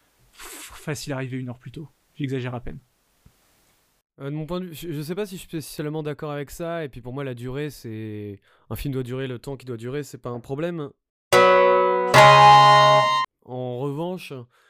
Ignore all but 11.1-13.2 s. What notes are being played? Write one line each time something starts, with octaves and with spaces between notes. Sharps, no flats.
F#3 B3
C#3 G#3 G#5 A#5 C6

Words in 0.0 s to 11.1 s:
facile arriver une heure plus tôt. J'exagère à peine. Euh, de mon point de vue, je, sais pas si je suis spécialement d'accord avec ça. Et puis pour moi, la durée, c'est un film doit durer le temps qu'il doit durer, c'est pas un problème.